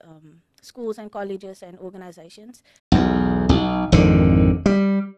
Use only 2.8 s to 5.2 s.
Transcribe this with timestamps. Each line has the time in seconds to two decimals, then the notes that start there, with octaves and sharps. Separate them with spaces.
2.92 B1 E2
3.49 B1
3.92 G#1 F2 D3 D#3
4.66 G3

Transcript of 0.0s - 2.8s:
um, schools and colleges and organizations